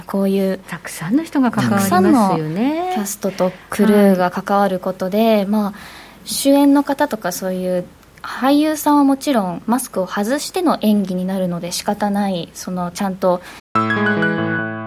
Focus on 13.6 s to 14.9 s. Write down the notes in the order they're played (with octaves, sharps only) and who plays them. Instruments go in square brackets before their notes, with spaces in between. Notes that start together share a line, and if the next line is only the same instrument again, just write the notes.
[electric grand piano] A2 E6
G#6
G#3
F#6
E3
F#6
A2
A2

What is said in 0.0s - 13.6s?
こういうたくさんの人が関わりますよね。キャストとクルーが関わることで、はい、まあ主演の方とかそういう俳優さんはもちろんマスクを外しての演技になるので仕方ないそのちゃんと